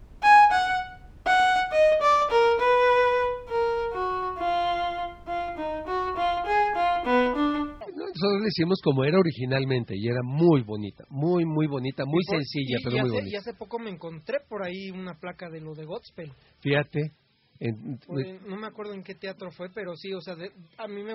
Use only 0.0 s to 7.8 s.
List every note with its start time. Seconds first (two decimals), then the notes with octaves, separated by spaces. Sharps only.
0.23 G#5
0.52 F#5
1.27 F#5
1.72 D#5
2.02 D5
2.31 A#4
2.60 B4
3.49 A#4
3.93 F#4
4.38 F4
5.28 F4
5.58 D#4
5.87 F#4
6.17 F4
6.46 G#4
6.75 F4
7.06 B3
7.36 D4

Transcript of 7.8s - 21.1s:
Nosotros le hicimos como era originalmente y era muy bonita, muy, muy bonita, muy por- sencilla, y- pero y muy hace, bonita. Y hace poco me encontré por ahí una placa de lo de Godspell. Fíjate. en- no me acuerdo en qué teatro fue, pero sí, o sea, de- a mí me